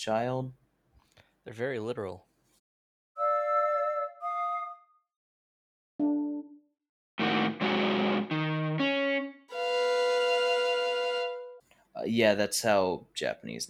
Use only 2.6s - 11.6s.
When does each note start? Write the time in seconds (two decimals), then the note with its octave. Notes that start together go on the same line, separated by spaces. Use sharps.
3.18 D5 F5 E6
4.22 F5 D#6
6.00 D4
7.19 A2 D#3 A#3 F#4
7.61 G#2 C3 F#3 G#3 F#4 G#4
8.31 D#3
8.80 C#4
9.56 B4 F5